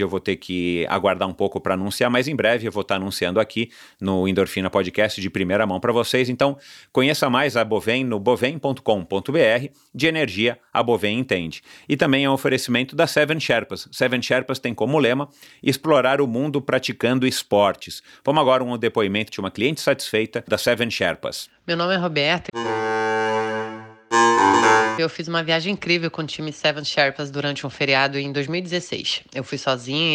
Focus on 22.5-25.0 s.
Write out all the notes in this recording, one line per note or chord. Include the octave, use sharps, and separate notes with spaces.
A#2
A2
A#2
G2
A#2
A2